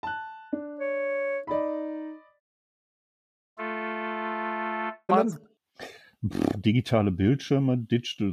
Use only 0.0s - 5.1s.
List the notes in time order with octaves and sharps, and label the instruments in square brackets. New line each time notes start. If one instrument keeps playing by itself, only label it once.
[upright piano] A5 F#6
D4
[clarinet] C#5
[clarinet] D#4 [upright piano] D5 D#5 B5
[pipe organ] A3 F4 A4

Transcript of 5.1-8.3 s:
Damals? Digitale Bildschirme, Digital